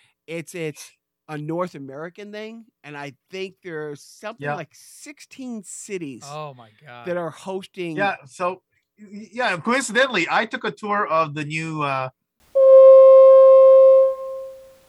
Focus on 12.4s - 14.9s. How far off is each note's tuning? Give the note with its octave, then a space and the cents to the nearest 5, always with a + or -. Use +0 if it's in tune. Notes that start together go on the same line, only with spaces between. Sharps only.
C5 +25